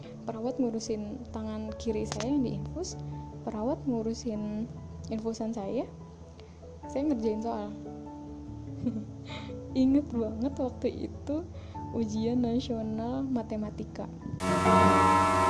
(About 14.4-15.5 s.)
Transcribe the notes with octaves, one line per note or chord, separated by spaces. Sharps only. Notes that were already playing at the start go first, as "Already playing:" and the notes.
Already playing: F#2
F2
F#2
G2